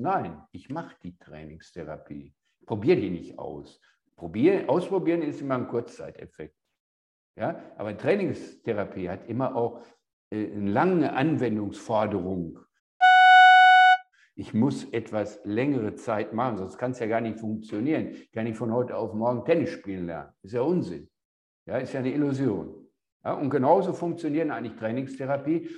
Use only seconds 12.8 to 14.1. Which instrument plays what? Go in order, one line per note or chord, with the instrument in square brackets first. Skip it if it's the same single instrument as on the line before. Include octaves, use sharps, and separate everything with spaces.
[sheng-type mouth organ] F#5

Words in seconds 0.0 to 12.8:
Nein, ich mache die Trainingstherapie. Probiere die nicht aus. Probieren, ausprobieren ist immer ein Kurzzeiteffekt. Ja, aber Trainingstherapie hat immer auch äh, eine lange Anwendungsforderung.